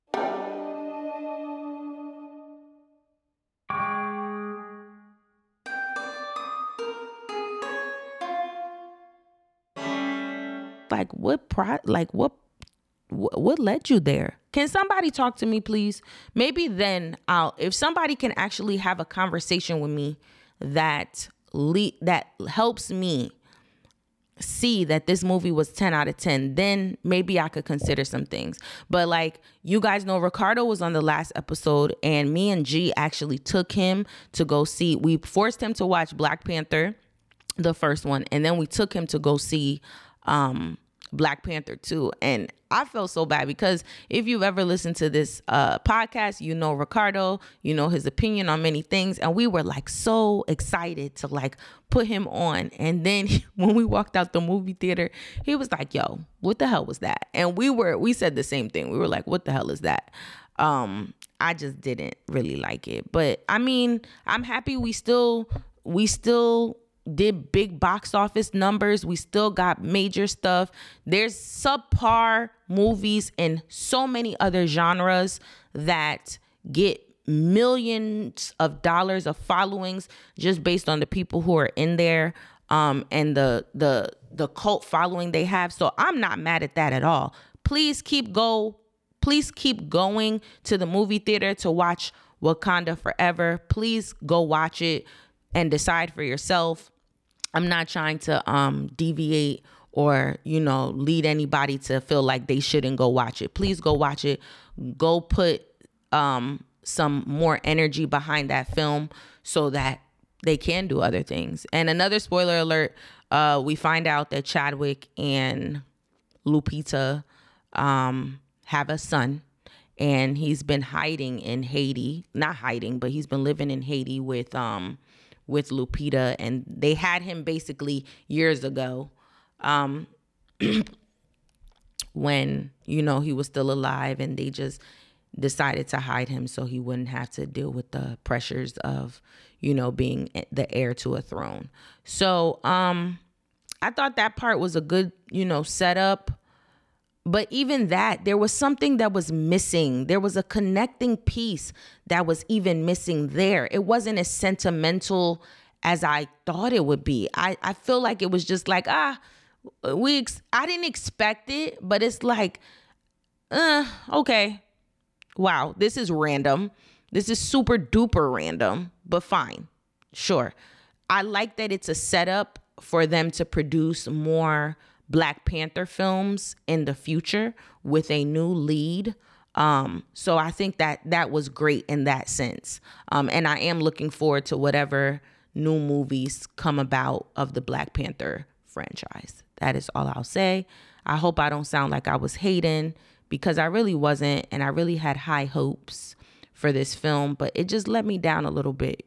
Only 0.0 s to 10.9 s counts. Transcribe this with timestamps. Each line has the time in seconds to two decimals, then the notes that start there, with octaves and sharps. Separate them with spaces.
0.14 G3 D4 D#5
3.70 G#3 G5 C#6 D6
5.66 G5
5.96 D5
6.36 D#6
6.79 A#4
7.29 G#4
7.62 C#5
8.21 F4
9.76 G3 A3 C#4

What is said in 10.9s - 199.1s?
like, what, pro- like, what what led you there can somebody talk to me please maybe then i'll if somebody can actually have a conversation with me that le- that helps me see that this movie was 10 out of 10 then maybe i could consider some things. But like you guys know ricardo was on the last episode and me and g actually took him to go see we forced him to watch black panther the first one and then we took him to go see um Black Panther 2. And I felt so bad because if you've ever listened to this uh, podcast, you know Ricardo, you know his opinion on many things. And we were like so excited to like put him on. And then when we walked out the movie theater, he was like, yo, what the hell was that? And we were, we said the same thing. We were like, what the hell is that? Um, I just didn't really like it. But I mean, I'm happy we still, we still did big box office numbers. We still got major stuff. There's subpar movies in so many other genres that get millions of dollars of followings just based on the people who are in there um, and the the the cult following they have. So I'm not mad at that at all. Please keep go. Please keep going to the movie theater to watch Wakanda Forever. Please go watch it and decide for yourself I'm not trying to um deviate or you know lead anybody to feel like they shouldn't go watch it. Please go watch it. Go put um some more energy behind that film so that they can do other things. And another spoiler alert, uh we find out that Chadwick and Lupita um have a son and he's been hiding in Haiti, not hiding, but he's been living in Haiti with um with Lupita, and they had him basically years ago, um, when you know he was still alive, and they just decided to hide him so he wouldn't have to deal with the pressures of you know being the heir to a throne. So um, I thought that part was a good you know setup but even that, there was something that was missing. There was a connecting piece that was even missing there. It wasn't as sentimental as I thought it would be. I, I feel like it was just like, ah, we ex- I didn't expect it, but it's like, uh, okay. Wow, this is random. This is super duper random, but fine. Sure. I like that it's a setup for them to produce more Black Panther films in the future with a new lead. Um, so I think that that was great in that sense. Um, and I am looking forward to whatever new movies come about of the Black Panther franchise. That is all I'll say. I hope I don't sound like I was hating because I really wasn't. And I really had high hopes for this film, but it just let me down a little bit,